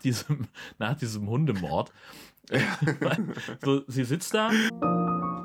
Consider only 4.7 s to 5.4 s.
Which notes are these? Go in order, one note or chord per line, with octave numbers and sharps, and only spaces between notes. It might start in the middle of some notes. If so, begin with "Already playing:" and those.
Already playing: F3 A#3
F3 A#3 D4 D#6
D#6
C#6